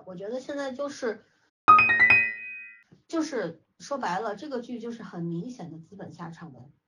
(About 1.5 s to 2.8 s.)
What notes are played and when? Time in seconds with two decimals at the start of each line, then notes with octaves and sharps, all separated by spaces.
1.68 D#6
1.79 D#7
1.89 A#6
2.00 B6
2.10 D#7